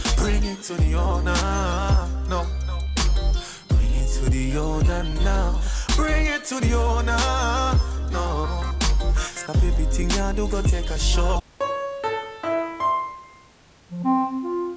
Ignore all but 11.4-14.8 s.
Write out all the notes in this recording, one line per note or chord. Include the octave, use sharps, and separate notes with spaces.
C#5
A4
E4
C6
F3
C4
F4